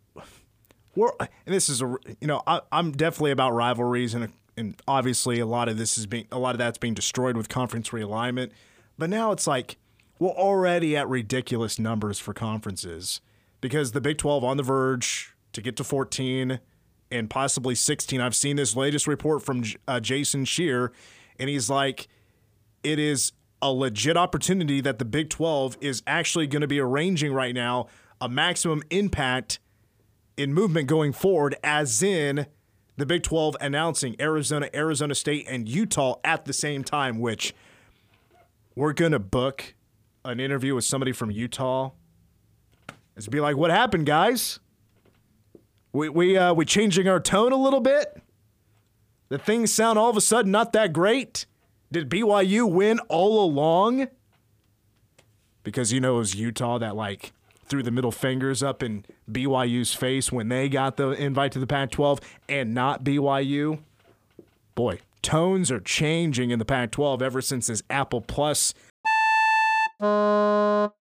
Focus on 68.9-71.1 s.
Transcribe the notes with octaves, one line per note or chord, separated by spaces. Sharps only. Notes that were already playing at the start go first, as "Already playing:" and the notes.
A5
G#3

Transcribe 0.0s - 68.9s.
we're, and this is a, you know, I, I'm definitely about rivalries and and obviously a lot of this is being a lot of that's being destroyed with conference realignment. But now it's like we're already at ridiculous numbers for conferences because the Big 12 on the verge to get to 14 and possibly 16. I've seen this latest report from uh, Jason Scheer, and he's like, it is a legit opportunity that the Big 12 is actually going to be arranging right now a maximum impact in movement going forward, as in the Big 12 announcing Arizona, Arizona State, and Utah at the same time, which we're going to book an interview with somebody from Utah. It's be like, what happened, guys? We we uh, we changing our tone a little bit. The things sound all of a sudden not that great. Did BYU win all along? Because you know it was Utah that like threw the middle fingers up in BYU's face when they got the invite to the Pac-12 and not BYU. Boy, tones are changing in the Pac-12 ever since this Apple Plus